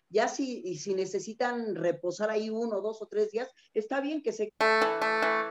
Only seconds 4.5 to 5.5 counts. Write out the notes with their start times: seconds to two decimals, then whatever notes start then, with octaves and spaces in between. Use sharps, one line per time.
4.61 A3
4.82 E3
5.02 A3
5.22 E3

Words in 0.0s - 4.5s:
Ya si, si necesitan reposar ahí uno, dos o tres días, está bien que se